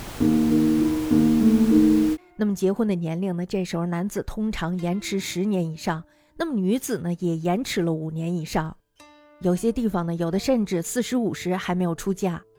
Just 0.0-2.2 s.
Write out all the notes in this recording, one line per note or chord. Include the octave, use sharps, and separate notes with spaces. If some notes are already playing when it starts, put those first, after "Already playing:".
D#2
D#3
E4
D#2
A3
D#3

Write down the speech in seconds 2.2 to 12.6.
那么结婚的年龄呢？这时候男子通常延迟十年以上，那么女子呢也延迟了五年以上。有些地方呢，有的甚至四十五十还没有出嫁。